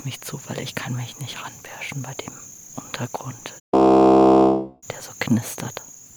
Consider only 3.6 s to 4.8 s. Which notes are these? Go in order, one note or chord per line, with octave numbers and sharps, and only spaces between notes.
C2